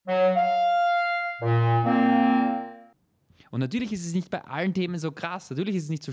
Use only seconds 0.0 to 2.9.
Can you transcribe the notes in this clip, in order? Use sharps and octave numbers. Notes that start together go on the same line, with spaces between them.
F#3
F5
A#2
A#2 A#3 C4